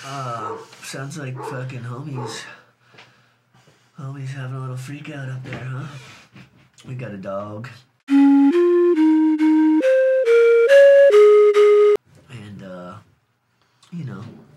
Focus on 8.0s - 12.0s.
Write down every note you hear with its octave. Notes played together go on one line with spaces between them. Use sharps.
C#4
F4
D#4
D#4
C5
A#4
C#5
G#4
G#4